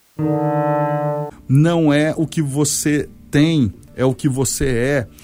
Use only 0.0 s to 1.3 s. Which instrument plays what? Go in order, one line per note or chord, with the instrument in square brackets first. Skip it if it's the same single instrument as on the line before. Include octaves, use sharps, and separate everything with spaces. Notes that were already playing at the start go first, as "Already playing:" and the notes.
[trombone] D3 [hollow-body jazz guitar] D#3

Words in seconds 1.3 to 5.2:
não é o que você tem, é o que você é.